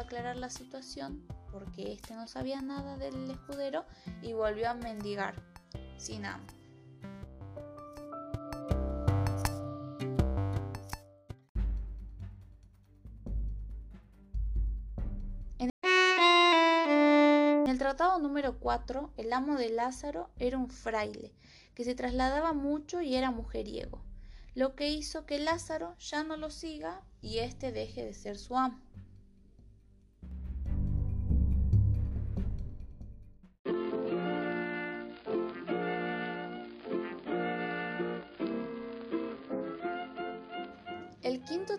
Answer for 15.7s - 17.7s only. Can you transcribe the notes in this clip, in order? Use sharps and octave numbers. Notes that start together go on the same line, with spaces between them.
F#4
F4
E4
D4